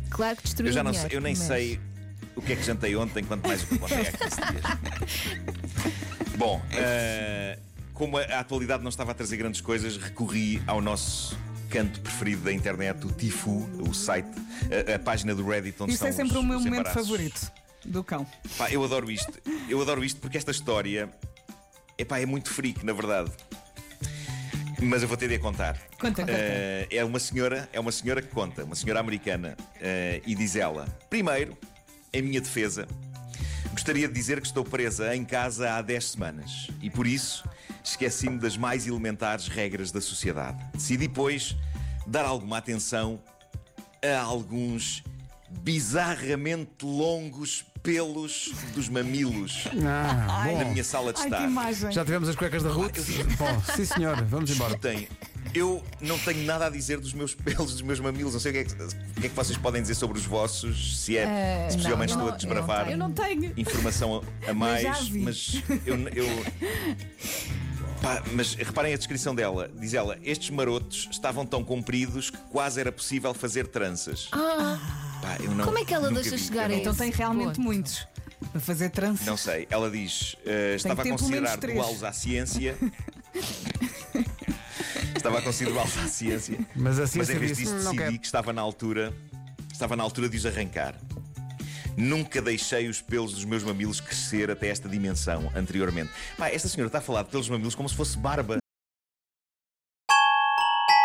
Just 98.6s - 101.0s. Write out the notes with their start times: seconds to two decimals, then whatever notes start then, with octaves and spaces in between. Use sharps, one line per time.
100.09 G#5 A5 C#6 G#6 E7 G7
100.58 A#5 F#7
100.88 G#5 A5 B6